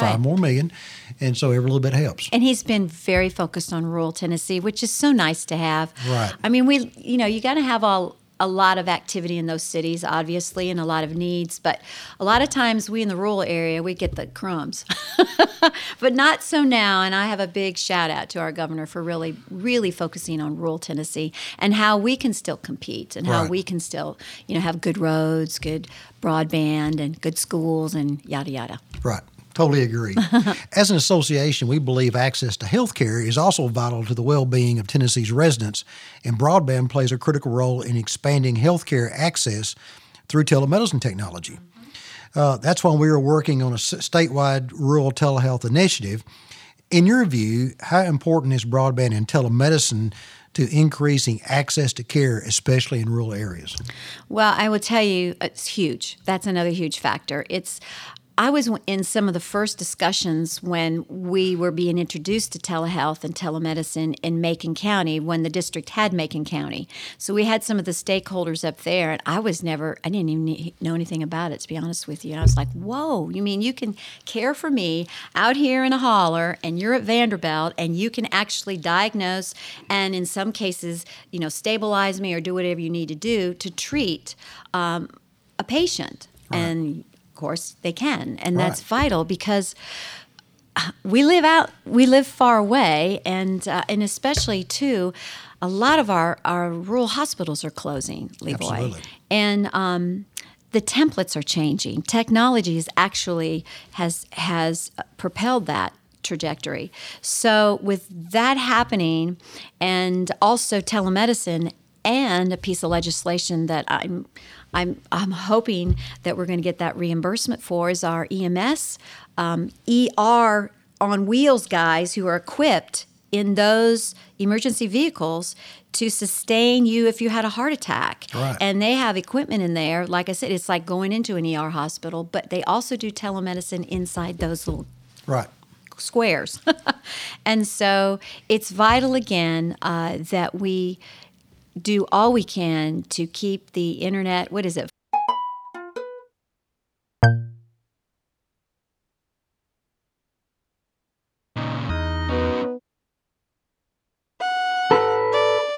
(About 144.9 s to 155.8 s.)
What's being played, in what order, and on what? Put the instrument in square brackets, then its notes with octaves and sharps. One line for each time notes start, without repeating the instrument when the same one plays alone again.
[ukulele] G#5
B5
F4
B4
[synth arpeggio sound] A#2 G6
[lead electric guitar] A#2 C#3 [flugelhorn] D#4
[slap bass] E2 [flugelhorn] D#4 [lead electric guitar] D#5
[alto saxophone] B3 [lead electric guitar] C#4 F#4
[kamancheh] F#5
[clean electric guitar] A4 B4
[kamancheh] D5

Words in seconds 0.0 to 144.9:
five more million, and so every little bit helps. And he's been very focused on rural Tennessee, which is so nice to have. Right. I mean, we, you know, you got to have all a lot of activity in those cities, obviously, and a lot of needs. But a lot of times, we in the rural area, we get the crumbs. but not so now. And I have a big shout out to our governor for really, really focusing on rural Tennessee and how we can still compete and how we can still, you know, have good roads, good broadband, and good schools, and yada yada. Right. Totally agree. As an association, we believe access to health care is also vital to the well being of Tennessee's residents, and broadband plays a critical role in expanding health care access through telemedicine technology. Uh, that's why we are working on a statewide rural telehealth initiative. In your view, how important is broadband and telemedicine to increasing access to care, especially in rural areas? Well, I will tell you, it's huge. That's another huge factor. It's I was in some of the first discussions when we were being introduced to telehealth and telemedicine in Macon County when the district had Macon County. So we had some of the stakeholders up there, and I was never, I didn't even know anything about it, to be honest with you. And I was like, whoa, you mean you can care for me out here in a holler, and you're at Vanderbilt, and you can actually diagnose and in some cases, you know, stabilize me or do whatever you need to do to treat um, a patient. And of course, they can, and that's vital because we live out, we live far away, and uh, and especially too, a lot of our our rural hospitals are closing, Leroy, Absolutely. and um, the templates are changing. Technology is actually has has propelled that trajectory. So with that happening, and also telemedicine and a piece of legislation that I'm I'm I'm hoping that we're going to get that reimbursement for is our EMS um, ER on wheels guys who are equipped in those emergency vehicles to sustain you if you had a heart attack. Right. And they have equipment in there. Like I said, it's like going into an ER hospital, but they also do telemedicine inside those little Right. squares. and so it's vital again uh, that we do all we can to keep the internet. What is it?